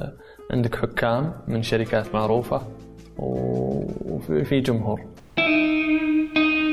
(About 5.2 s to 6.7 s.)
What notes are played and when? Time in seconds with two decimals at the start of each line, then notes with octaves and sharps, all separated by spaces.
5.38 E4
5.47 D#4
6.36 D#4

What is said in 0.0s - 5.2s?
عندك حكام من شركات معروفة وفي جمهور.